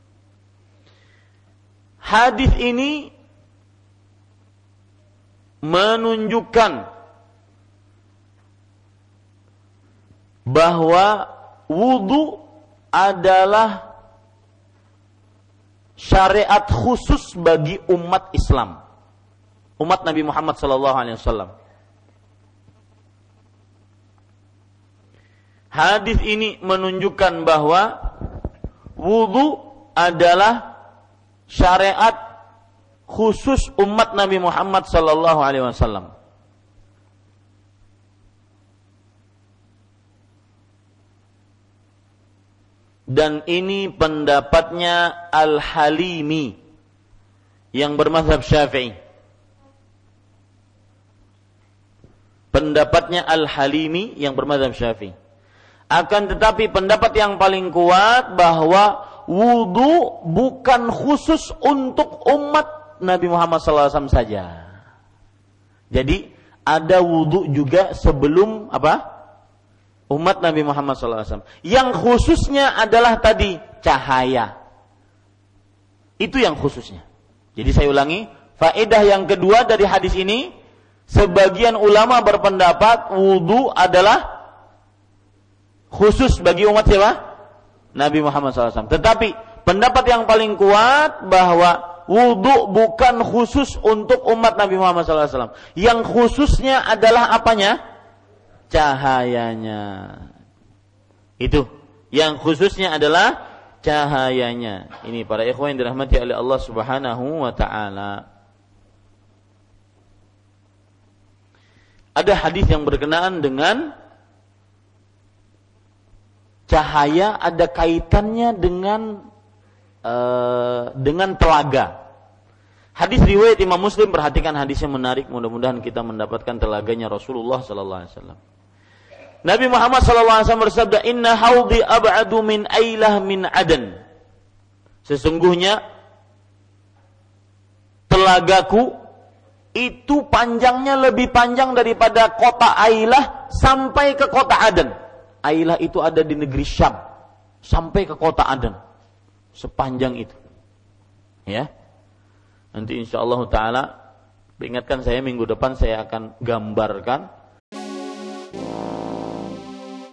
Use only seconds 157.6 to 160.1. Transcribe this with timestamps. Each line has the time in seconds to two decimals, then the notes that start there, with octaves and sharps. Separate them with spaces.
157.72 G#3 C#4 F#4
158.53 A1 G3 C4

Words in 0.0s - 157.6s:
hadis ini menunjukkan bahwa wudhu adalah syariat khusus bagi umat Islam. Umat Nabi Muhammad sallallahu alaihi wasallam. Hadis ini menunjukkan bahwa wudhu adalah syariat khusus umat Nabi Muhammad sallallahu alaihi wasallam. dan ini pendapatnya Al-Halimi yang bermazhab Syafi'i. Pendapatnya Al-Halimi yang bermazhab Syafi'i. Akan tetapi pendapat yang paling kuat bahwa wudhu bukan khusus untuk umat Nabi Muhammad SAW saja. Jadi ada wudhu juga sebelum apa? Umat Nabi Muhammad SAW. Yang khususnya adalah tadi cahaya. Itu yang khususnya. Jadi saya ulangi, faedah yang kedua dari hadis ini, sebagian ulama berpendapat wudhu adalah khusus bagi umat siapa? Nabi Muhammad SAW. Tetapi pendapat yang paling kuat bahwa wudhu bukan khusus untuk umat Nabi Muhammad SAW. Yang khususnya adalah apanya? Cahayanya. Itu. Yang khususnya adalah cahayanya. Ini para ikhwan yang dirahmati oleh Allah Subhanahu wa taala. Ada hadis yang berkenaan dengan cahaya ada kaitannya dengan uh, dengan telaga. Hadis riwayat Imam Muslim perhatikan hadis yang menarik mudah-mudahan kita mendapatkan telaganya Rasulullah sallallahu alaihi wasallam. Nabi Muhammad SAW bersabda, Inna haudi ab'adu min ailah min adan. Sesungguhnya telagaku itu panjangnya lebih panjang daripada kota Ailah sampai ke kota Aden. Ailah itu ada di negeri Syam sampai ke kota Aden. Sepanjang itu. Ya. Nanti insya Allah taala ingatkan saya minggu depan saya akan gambarkan